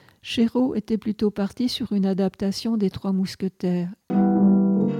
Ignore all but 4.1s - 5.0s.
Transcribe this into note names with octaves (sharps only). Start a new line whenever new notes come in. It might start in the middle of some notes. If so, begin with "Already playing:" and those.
Already playing: E3 G3 B3
E3 G3 B3
D3 A#3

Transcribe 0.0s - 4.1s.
Chéreau était plutôt parti sur une adaptation des Trois Mousquetaires,